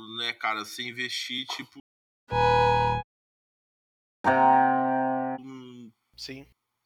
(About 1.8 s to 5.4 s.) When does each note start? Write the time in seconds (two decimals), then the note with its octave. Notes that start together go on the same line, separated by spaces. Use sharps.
2.32 D#1 B4 G#5 A#5
4.24 C3 G4 F#5 A#5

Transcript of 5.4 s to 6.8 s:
Um, Sim.